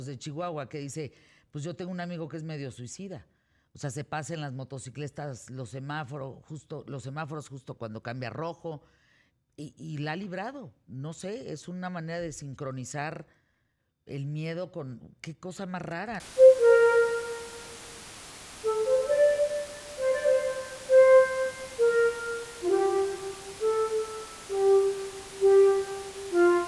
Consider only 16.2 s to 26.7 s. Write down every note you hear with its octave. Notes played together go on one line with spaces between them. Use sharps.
C5
A#4
A4
C5
C5
D5
C5
D5
C5
C5
A#4
F4
G4
A4
G4
G4
F4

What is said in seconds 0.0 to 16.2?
de Chihuahua que dice, pues yo tengo un amigo que es medio suicida. O sea, se pasa en las motocicletas los semáforos justo, los semáforos justo cuando cambia rojo y, y la ha librado. No sé, es una manera de sincronizar el miedo con qué cosa más rara,